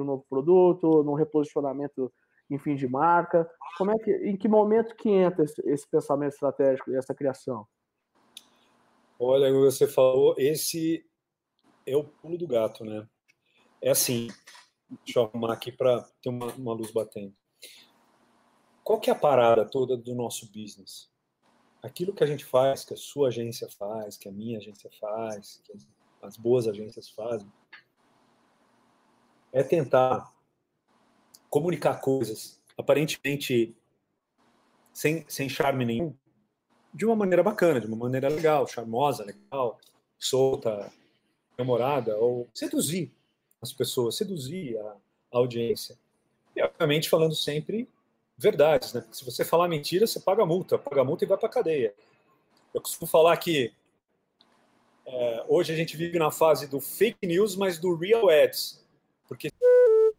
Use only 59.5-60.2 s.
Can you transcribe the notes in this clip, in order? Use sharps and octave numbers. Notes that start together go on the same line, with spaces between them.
B4
A4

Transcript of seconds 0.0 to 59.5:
novo produto, num reposicionamento, enfim, de marca? Como é que, em que momento que entra esse, esse pensamento estratégico e essa criação? Olha, você falou, esse é o pulo do gato, né? É assim, deixa eu arrumar aqui para ter uma, uma luz batendo qual que é a parada toda do nosso business? Aquilo que a gente faz, que a sua agência faz, que a minha agência faz, que as boas agências fazem, é tentar comunicar coisas aparentemente sem, sem charme nenhum, de uma maneira bacana, de uma maneira legal, charmosa, legal, solta, namorada, ou seduzir as pessoas, seduzir a, a audiência. E, obviamente, falando sempre verdades, né? Se você falar mentira, você paga multa, paga multa e vai para cadeia. Eu costumo falar que é, hoje a gente vive na fase do fake news, mas do real ads. Porque